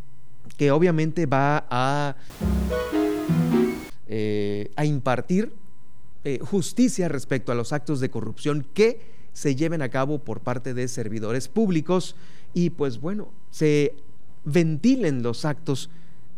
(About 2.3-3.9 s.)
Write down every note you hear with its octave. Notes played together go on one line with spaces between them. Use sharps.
C2 F#2 F3 G#3
A4 B4 D#5 C#6 F#6
D#4 F4 G#4 E5 F5
G2 E3 F3 B3 F4
A#3 C4 D#4 E4 F#4 G4
C#7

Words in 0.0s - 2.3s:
que obviamente va a,